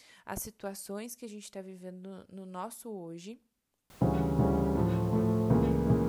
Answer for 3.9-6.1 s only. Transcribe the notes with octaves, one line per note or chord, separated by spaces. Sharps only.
D2 C#3 E3 G3 C#4
D2 C#3 E3 G3 C#4
A2 F3 A3
A2 F3 A3
C#2 C#3 E3 A#3
C#3 E3 A#3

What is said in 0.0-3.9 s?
as situações que a gente está vivendo no, no nosso hoje,